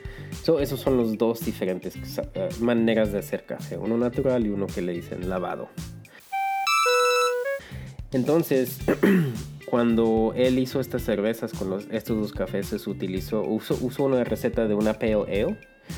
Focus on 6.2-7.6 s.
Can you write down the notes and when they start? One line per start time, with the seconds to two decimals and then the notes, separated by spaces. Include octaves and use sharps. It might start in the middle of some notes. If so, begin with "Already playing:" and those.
6.33 G5
6.67 D6 E6
6.86 B4
7.45 C#5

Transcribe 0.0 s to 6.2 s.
So, esos son los dos diferentes eh, maneras de hacer café, uno natural y uno que le dicen lavado.